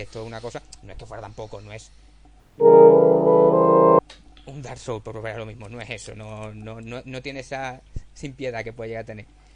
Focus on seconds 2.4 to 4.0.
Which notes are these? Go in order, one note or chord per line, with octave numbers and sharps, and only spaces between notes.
C#3 E3 G3 G#4 A#4
A4 B4
A4 B4
A#4 C5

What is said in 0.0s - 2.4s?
Esto es una cosa, no es que fuera tampoco, no es